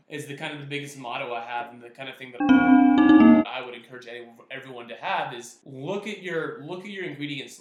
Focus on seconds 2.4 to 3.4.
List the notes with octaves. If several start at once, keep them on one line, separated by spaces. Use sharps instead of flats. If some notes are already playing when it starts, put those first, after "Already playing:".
Already playing: D4
C4
D#4
D#4
A#3